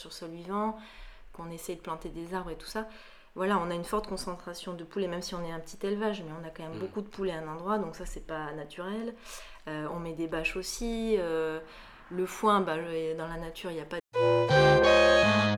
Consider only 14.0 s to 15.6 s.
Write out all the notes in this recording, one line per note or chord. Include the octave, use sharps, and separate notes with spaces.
A#2 B4
C#2 D3 G4 C5 G5
C#5 D#5 G#5
G#2 A3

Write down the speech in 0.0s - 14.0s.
sur sol vivant, qu'on essaye de planter des arbres et tout ça. Voilà, on a une forte concentration de poulets, même si on est un petit élevage, mais on a quand même mm. beaucoup de poulets à un endroit, donc ça c'est pas naturel. Euh, on met des bâches aussi. Euh, le foin, bah, dans la nature, il n'y a pas